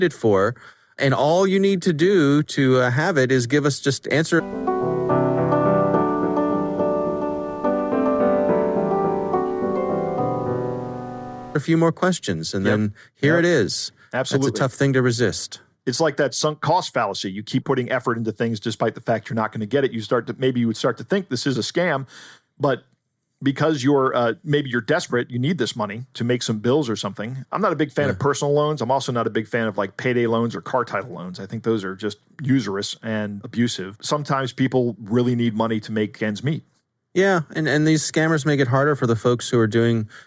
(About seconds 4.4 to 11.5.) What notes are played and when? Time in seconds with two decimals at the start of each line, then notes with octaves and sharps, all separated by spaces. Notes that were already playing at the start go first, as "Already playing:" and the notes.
Already playing: G3 B3 B4
4.53 A3 C4
4.67 F#4
4.81 C3 E3
5.09 C3 E3 D4
5.37 C3 E3
5.52 D4
5.65 E3 G3
5.94 F#3 A3 D4
6.22 F#3 A3
6.36 D4
6.50 E3 G3
6.78 F#3 A3 D4
7.07 F#3 A3
7.21 D4
7.64 G3 B3 D4
7.92 A3 C4
8.05 D4
8.20 G3 B3
8.49 F#3 A3 B4
8.76 E3 G3
8.91 G4
9.05 F#3 A3
9.33 A3 C4 F#4
9.61 G3 B3
9.75 C5
9.89 E3 G3
10.18 B2 D3 B3
10.46 B2